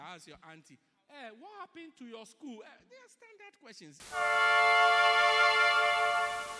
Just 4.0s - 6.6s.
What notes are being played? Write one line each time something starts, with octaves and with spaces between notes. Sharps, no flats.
A4 D5 F5 C#6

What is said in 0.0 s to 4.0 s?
How's your auntie? Hey, what happened to your school? Uh, they are standard questions.